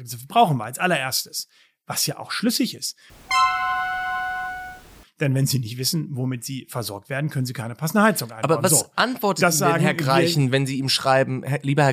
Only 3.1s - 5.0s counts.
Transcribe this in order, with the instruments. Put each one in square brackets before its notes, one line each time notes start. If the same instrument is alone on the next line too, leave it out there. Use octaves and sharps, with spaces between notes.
[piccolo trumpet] F#5 [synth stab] C6 E6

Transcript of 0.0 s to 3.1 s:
Das brauchen wir als allererstes was ja auch schlüssig ist.